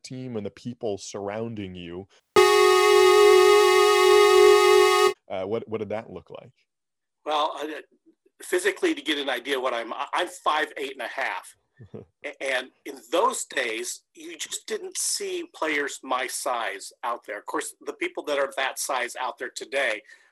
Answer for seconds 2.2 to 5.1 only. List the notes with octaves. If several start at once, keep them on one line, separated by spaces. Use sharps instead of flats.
F#4 G#4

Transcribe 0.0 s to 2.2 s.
team and the people surrounding you?